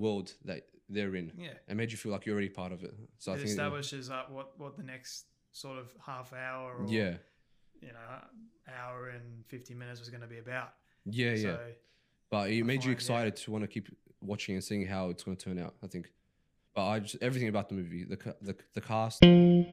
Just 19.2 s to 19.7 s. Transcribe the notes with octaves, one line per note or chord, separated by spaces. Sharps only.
F3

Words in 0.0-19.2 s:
world that they're in, Yeah. and made you feel like you're already part of it. So I It think, establishes up what, what the next sort of half hour or yeah, you know hour and 50 minutes was going to be about. yeah, yeah. So But it made you find, yeah. excited to want to keep watching and seeing how it's going to turn out. I think, but I just everything about the movie, the the the cast,